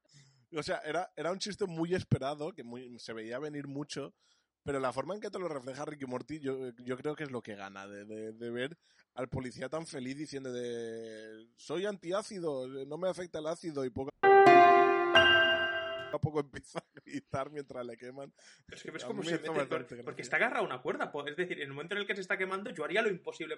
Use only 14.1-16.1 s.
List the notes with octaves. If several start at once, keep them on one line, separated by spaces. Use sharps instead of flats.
G4
F4
E5 G6 F7